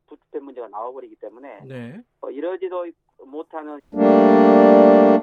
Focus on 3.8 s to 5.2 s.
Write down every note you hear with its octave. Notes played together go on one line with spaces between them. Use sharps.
G3 A3 A#3 D4